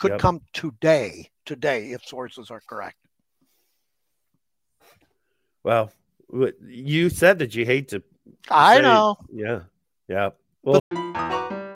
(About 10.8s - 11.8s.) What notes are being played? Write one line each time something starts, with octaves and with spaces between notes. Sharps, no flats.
F3 B5
E2 D#6
F#4 B4 A#5 C#6 D6
G3